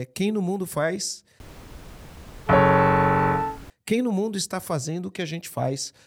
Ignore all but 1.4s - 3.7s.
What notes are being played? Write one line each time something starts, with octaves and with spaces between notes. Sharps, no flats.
F#1 A4 C#5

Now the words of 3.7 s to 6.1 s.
Quem no mundo está fazendo o que a gente faz?